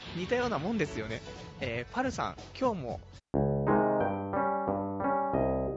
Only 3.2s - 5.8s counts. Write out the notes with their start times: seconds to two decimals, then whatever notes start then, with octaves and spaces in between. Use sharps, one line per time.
3.34 C#2
3.67 C3 D#3 G#3 D#4
4.00 G2 G5
4.33 G3 C#4
4.68 G2
5.00 G3 C#4
5.33 C2 D#5